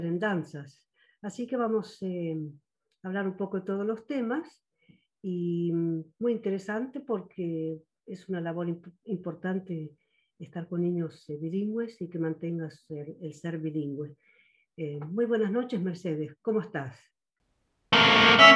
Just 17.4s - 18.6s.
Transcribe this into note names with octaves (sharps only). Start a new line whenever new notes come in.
A3 A#3
C#4 E5